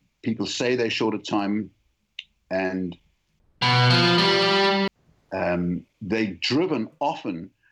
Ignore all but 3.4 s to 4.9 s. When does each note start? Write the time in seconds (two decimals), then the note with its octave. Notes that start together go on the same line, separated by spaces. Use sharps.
3.62 B2
3.90 F3
4.18 G3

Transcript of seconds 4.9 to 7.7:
um, they're driven often